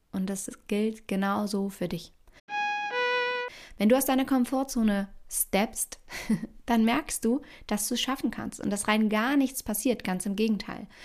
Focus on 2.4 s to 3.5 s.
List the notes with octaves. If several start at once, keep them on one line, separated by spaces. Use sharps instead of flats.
G#5
B4